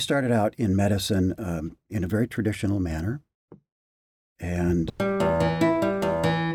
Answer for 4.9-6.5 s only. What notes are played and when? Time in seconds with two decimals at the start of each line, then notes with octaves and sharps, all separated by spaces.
5.00 G3
5.20 E2
5.40 E3
5.61 E4
5.82 G3
6.02 E2
6.24 E3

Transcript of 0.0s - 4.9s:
started out in medicine um, in a very traditional manner and